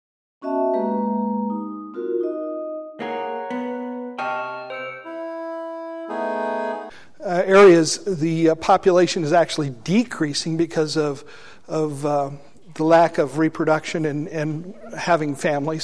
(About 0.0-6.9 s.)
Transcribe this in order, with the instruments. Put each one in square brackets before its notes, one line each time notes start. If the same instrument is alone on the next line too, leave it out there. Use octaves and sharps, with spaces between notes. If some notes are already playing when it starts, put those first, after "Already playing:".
[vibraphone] B3 C#4 F#4 D#5 E5 A5
G#3 A#3 G4 B4 A#5
D#4
C4 F4 F#4 A#4
D#4 D#5
[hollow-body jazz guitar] A#3 G#4 [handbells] C#5 F#5 A#5
[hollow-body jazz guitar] B3
[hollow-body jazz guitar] C3 D#5 G5 [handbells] A5 C#6 F6
[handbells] C5 E6 C#7
[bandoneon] E4
A3 B3 D#4 G#4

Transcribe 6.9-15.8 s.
uh, areas, the uh, population is actually decreasing because of, of uh, the lack of reproduction and, and having families.